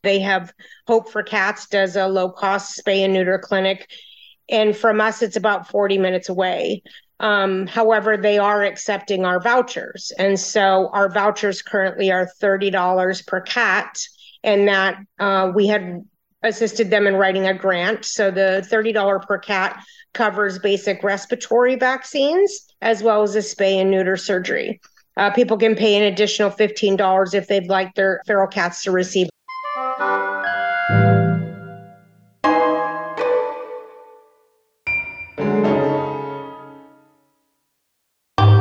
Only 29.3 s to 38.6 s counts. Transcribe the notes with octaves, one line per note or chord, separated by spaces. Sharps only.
C6
D5
C4
G3 D4 B4
F5 F#6 G#6
A2 E3 G3
E3 D#4 G#5 C6
A4 B4 D5
D7
D3 F#3 G#3
C#3 C#4 D#4 A4
G#2 G4